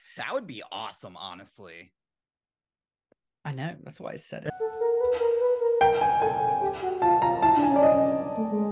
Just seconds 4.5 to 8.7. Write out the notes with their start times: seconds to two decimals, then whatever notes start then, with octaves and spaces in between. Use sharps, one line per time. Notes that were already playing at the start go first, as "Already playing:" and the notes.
Already playing: F#5
4.60 A4
4.80 A#4
5.00 B4
5.20 A#4
5.41 B4
5.61 A#4
5.81 A#4 G5
6.01 G#5
6.22 A4 G#5
6.61 G4
6.82 F#4
7.02 F4 A5
7.22 F4 A#5
7.42 E4 A5
7.57 D4
7.63 G#5
7.69 C#4
7.76 D5
7.82 D#5
8.37 A3
8.51 G#3